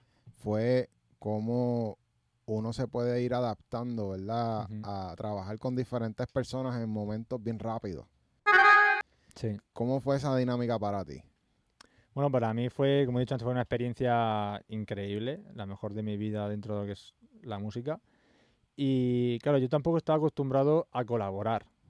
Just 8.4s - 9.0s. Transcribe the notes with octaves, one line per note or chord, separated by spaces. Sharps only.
G#4
F#4
G5
G#4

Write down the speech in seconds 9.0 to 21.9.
Sí. ¿Cómo fue esa dinámica para ti? Bueno, para mí fue, como he dicho antes, fue una experiencia increíble, la mejor de mi vida dentro de lo que es la música. Y claro, yo tampoco estaba acostumbrado a colaborar,